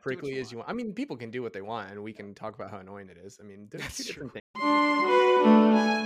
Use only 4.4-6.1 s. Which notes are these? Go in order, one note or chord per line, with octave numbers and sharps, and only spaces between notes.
D4 C6
F#4 B4
A3 D4
G#5